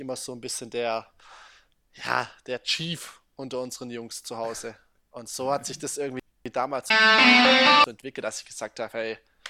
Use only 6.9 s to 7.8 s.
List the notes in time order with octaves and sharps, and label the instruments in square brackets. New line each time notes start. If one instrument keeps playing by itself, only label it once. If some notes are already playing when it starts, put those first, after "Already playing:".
Already playing: [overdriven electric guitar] A3
C4
B3
C4
D4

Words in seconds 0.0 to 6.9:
immer so ein bisschen der, ja, der Chief unter unseren Jungs zu Hause. Und so hat sich das irgendwie damals